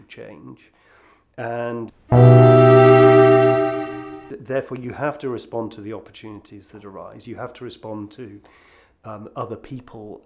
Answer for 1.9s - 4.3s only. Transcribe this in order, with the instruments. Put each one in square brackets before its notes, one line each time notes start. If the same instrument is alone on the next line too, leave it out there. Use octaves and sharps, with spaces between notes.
[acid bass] B2 [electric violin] D#4 G4 [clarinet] E5